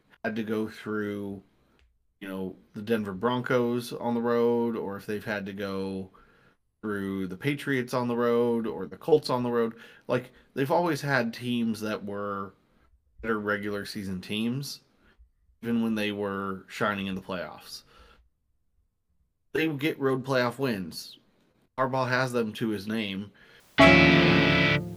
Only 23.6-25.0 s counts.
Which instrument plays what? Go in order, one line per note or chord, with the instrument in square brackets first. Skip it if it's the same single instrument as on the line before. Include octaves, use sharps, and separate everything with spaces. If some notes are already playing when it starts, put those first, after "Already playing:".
[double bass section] D#2 A2 F3 [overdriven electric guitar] D3 E4 [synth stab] C#4 E5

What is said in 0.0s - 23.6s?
had to go through, you know, the Denver Broncos on the road, or if they've had to go through the Patriots on the road or the Colts on the road. Like they've always had teams that were better regular season teams, even when they were shining in the playoffs they get road playoff wins. Harbaugh has them to his name,